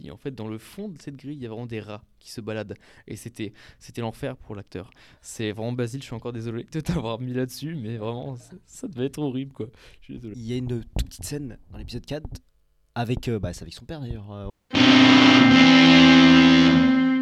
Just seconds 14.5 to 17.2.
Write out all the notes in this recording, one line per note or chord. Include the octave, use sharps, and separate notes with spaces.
B2 D3 C4
E2